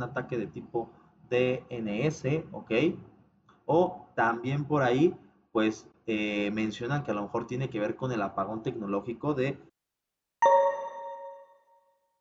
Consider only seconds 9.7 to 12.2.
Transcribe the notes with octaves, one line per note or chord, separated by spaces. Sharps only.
C#5 A#5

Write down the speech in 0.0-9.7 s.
ataque de tipo DNS, ¿ok? O también por ahí, pues eh, mencionan que a lo mejor tiene que ver con el apagón tecnológico de